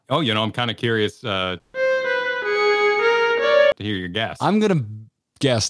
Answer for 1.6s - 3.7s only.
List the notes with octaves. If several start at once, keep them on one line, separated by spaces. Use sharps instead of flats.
C5
B4
G#4 C#7
A#4
C#5 D5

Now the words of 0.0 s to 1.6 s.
oh, you know, I'm kind of curious uh,